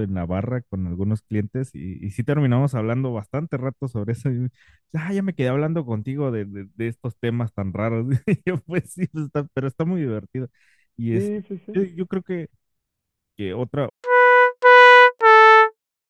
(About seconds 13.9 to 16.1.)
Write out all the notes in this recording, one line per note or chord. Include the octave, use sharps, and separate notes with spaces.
B4
B4
A4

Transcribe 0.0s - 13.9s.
en Navarra con algunos clientes y, y sí terminamos hablando bastante rato sobre eso. Y, ah, ya me quedé hablando contigo de, de- de estos temas tan raros. Yo, pues sí, pues, está- pero está muy divertido. Y es, Sí, sí, yo, sí. yo creo que, otra,